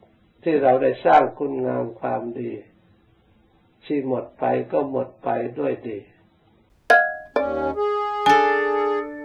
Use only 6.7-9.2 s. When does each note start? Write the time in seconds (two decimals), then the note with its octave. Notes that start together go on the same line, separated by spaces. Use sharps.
6.90 D#5 F5 F#5 G#6
7.36 D#2 C#4 D5
7.76 G#4
8.26 D4 A4 G#5